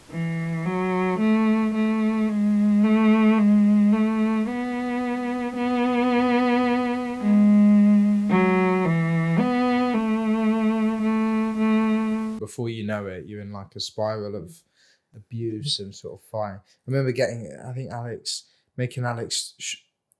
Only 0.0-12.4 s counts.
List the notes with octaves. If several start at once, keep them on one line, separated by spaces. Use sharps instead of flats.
E3
F#3
A3
A3
G#3
A3
G#3
A3
B3
B3
G#3
F#3
E3
B3
A3
A3
A3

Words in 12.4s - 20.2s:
before you know it, you're in like a spiral of abuse and sort of fight. I remember getting, I think Alex making Alex, sh-